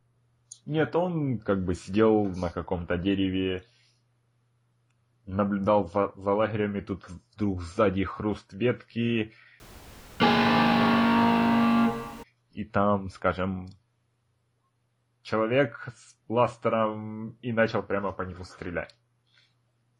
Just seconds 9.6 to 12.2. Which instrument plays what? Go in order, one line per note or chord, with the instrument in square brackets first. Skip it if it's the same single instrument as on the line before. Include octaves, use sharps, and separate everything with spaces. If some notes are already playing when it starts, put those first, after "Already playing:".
[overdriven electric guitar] A#3 G#4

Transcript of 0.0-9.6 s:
Нет, он как бы сидел на каком-то дереве, наблюдал за, за лагерем, и тут вдруг сзади хруст ветки,